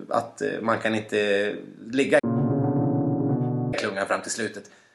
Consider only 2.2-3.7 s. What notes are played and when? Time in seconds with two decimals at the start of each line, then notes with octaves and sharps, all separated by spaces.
2.23 A#2 C#3
2.36 B2 D3
2.50 A#2 C#3
2.63 B2 D3
2.76 C#3 E3
3.19 C#3
3.29 B2 D3